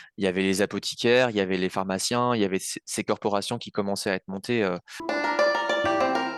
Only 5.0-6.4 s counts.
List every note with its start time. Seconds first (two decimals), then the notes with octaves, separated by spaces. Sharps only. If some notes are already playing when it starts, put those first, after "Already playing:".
Already playing: E4
5.09 D4
5.24 A#4
5.39 D5
5.55 A#4
5.69 D5
5.84 E4 G4
6.00 C4
6.15 A#4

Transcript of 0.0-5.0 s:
Il y avait les apothicaires, il y avait les pharmaciens, il y avait ces corporations qui commençaient à être montées euh,